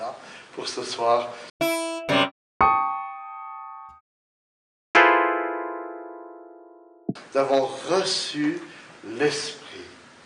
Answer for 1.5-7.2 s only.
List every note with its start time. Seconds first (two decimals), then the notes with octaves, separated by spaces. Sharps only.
1.61 E4
2.09 F#2 C3 G3
2.61 G5 A5 C#6 D#6 C#7
4.95 E4 F4 G#4 A4 B4 C5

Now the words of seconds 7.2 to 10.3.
Nous avons reçu l'esprit